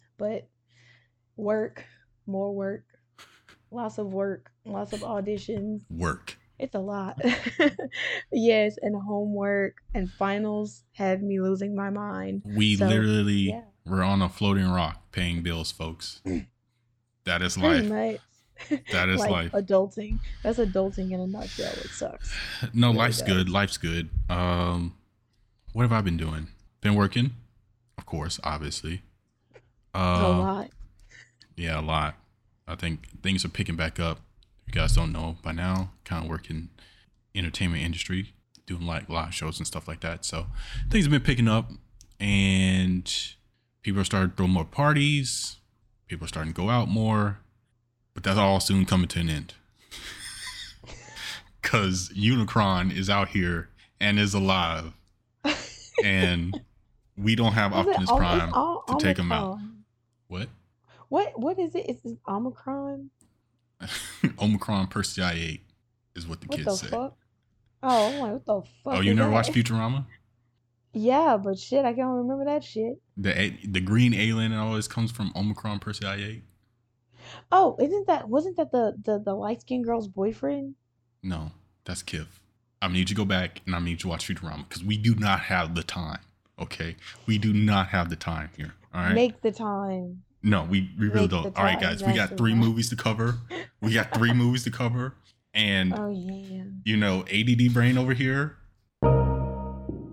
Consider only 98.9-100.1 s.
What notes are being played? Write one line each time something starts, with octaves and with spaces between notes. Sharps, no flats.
C2 A#4 D#5